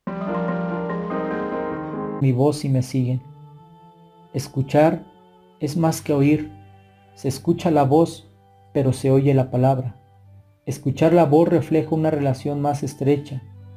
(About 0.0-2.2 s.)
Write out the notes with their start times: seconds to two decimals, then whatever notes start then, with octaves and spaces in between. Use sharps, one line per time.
0.07 F3 G3
0.21 G3
0.27 D4 F4 A#4
0.35 F3
0.48 F3 G3
0.69 D4 F4 A#4
0.90 F3 G#3
1.10 G3 C4 D#4 A#4
1.31 G#3 A#3
1.51 C4 D#4 A#4
1.72 D#3
1.93 G#3 C4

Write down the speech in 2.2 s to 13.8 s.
mi voz y me siguen. Escuchar es más que oír. Se escucha la voz pero se oye la palabra. Escuchar la voz refleja una relación más estrecha.